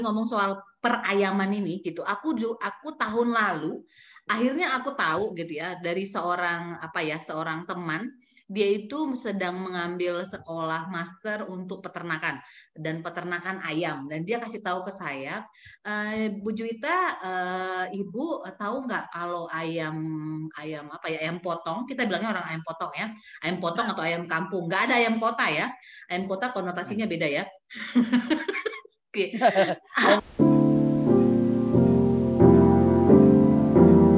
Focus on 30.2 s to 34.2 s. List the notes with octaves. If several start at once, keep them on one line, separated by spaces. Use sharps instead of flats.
D3 A3 C4 E4
A#2 G3 C4 G4
F2 C3 G3 A#3
F2 C3 G3 A#3 E4
G2 D3 A3 C4 G4
F2 E3 G3 A#3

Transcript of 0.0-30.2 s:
ngomong soal perayaman ini gitu. Aku aku tahun lalu akhirnya aku tahu gitu ya dari seorang apa ya seorang teman dia itu sedang mengambil sekolah master untuk peternakan dan peternakan ayam. Dan dia kasih tahu ke saya, e, Bu Juwita, e, Ibu tahu nggak kalau ayam ayam apa ya ayam potong? Kita bilangnya orang ayam potong ya. Ayam potong atau ayam kampung. Nggak ada ayam kota ya. Ayam kota konotasinya beda ya. Oke. ayam